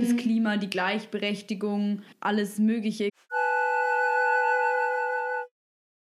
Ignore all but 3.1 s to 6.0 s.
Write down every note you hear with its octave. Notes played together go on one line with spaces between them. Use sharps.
B4 G#5 A5 F#6